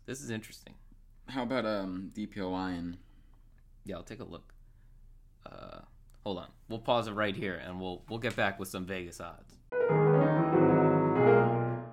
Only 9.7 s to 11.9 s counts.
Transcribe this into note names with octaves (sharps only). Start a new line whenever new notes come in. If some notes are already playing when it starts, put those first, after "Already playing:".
B4
A#4
D#2 D#3 G#3 G#4
B3
C#4
D#3 D#4
E3 E4
G#1 G#2 E3 F#3 F#4
F#3 F#4
B1 A#2 G#3 G#4
A#3 A#4